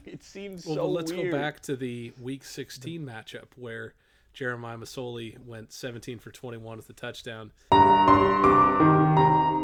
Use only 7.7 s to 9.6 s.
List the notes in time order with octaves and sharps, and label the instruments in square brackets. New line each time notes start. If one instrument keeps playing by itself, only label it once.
[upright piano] G2 A#5
G2 C6
C3 D6
D#3
C3 A#5